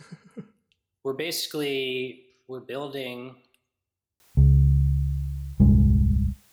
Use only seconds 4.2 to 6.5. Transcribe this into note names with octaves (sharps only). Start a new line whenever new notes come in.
C#2
D#1 C2 G2 G#3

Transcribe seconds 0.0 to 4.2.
we're basically we're building